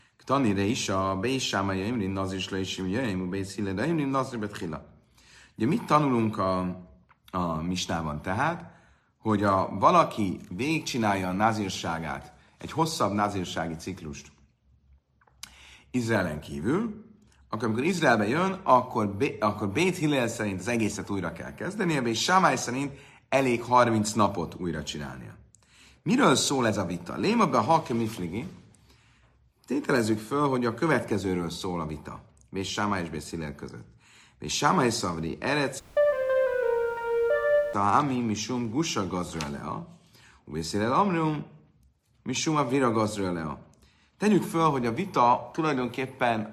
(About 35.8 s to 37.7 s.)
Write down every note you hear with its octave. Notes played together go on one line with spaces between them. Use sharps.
D5
C5
C5
B4
A#4
A#4
D5